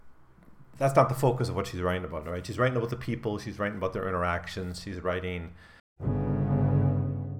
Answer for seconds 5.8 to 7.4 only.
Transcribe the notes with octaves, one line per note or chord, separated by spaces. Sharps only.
G1 C#3 B3